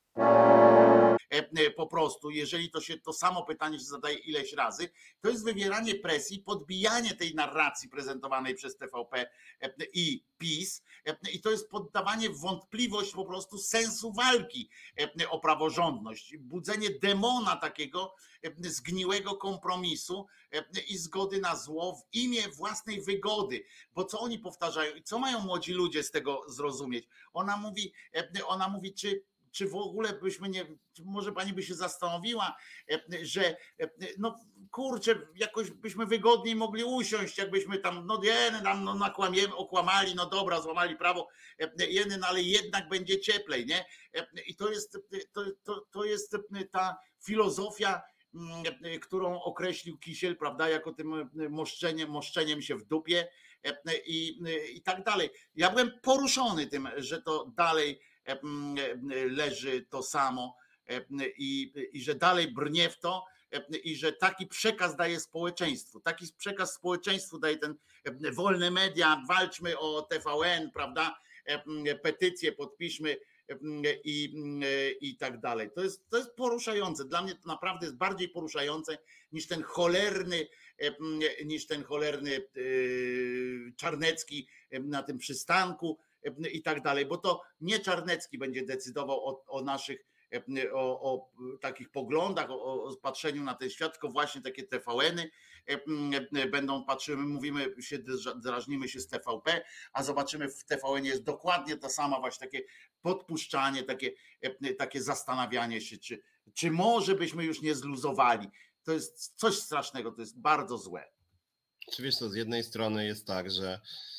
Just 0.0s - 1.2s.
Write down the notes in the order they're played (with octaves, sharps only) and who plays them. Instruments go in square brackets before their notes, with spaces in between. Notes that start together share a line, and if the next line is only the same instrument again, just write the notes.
[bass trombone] A#2 [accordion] G3 A3 C#4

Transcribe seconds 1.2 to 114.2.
E, e, po prostu, jeżeli to się to samo pytanie się zadaje ileś razy, to jest wywieranie presji, podbijanie tej narracji prezentowanej przez TVP e, i PiS i to jest poddawanie w wątpliwość po prostu sensu walki o praworządność, budzenie demona takiego zgniłego kompromisu i zgody na zło w imię własnej wygody, bo co oni powtarzają i co mają młodzi ludzie z tego zrozumieć? Ona mówi, ona mówi, czy czy w ogóle byśmy nie, może pani by się zastanowiła, e, że e, no kurczę, jakoś byśmy wygodniej mogli usiąść, jakbyśmy tam, no jeden nam no, nakłamiemy, okłamali, no dobra, złamali prawo, e, jeden, no, ale jednak będzie cieplej, nie? I to jest, to, to, to jest ta filozofia, mm, którą określił Kisiel, prawda, jako tym moszczeniem, moszczeniem się w dupie i, i tak dalej. Ja byłem poruszony tym, że to dalej leży to samo i, i że dalej brnie w to, i że taki przekaz daje społeczeństwu, taki przekaz społeczeństwu daje ten wolne media, walczmy o TVN, prawda? Petycje podpiszmy i, i tak dalej. To jest, to jest poruszające. Dla mnie to naprawdę jest bardziej poruszające niż ten cholerny, niż ten cholerny e, Czarnecki na tym przystanku i tak dalej, bo to nie Czarnecki będzie decydował o, o naszych o, o, takich poglądach, o, o, patrzeniu na ten świat, tylko właśnie takie TVN-y będą patrzymy, mówimy się, drażnimy się z TVP, a zobaczymy w TVN jest dokładnie ta sama właśnie takie podpuszczanie, takie, takie zastanawianie się, czy, czy może byśmy już nie zluzowali. To jest coś strasznego, to jest bardzo złe. Czy wiesz, z jednej strony jest tak, że